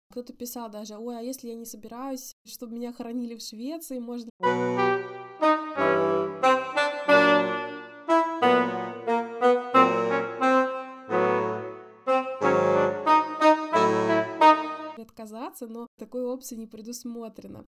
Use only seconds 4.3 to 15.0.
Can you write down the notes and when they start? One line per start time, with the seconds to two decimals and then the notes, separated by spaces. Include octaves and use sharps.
4.42 B2 F#3 B4
4.76 G4
5.41 D#4
5.75 G2 E3 C#4
6.42 C4
6.76 D4
7.09 A#2 F#3 D4
8.08 E4
8.42 A#2 F#3 B3
9.08 A#3
9.41 B3
9.74 A#2 F#3 C4
10.08 C#4
10.41 C4
11.08 A2 F#3 B3
12.07 C4
12.40 G#2 D#3 F#3 C#4
12.74 D4
13.07 D#4
13.40 D#4
13.73 A2 F#3 E4
14.07 E4
14.40 D#4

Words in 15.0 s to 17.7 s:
ли отказаться? Но такой опции не предусмотрено.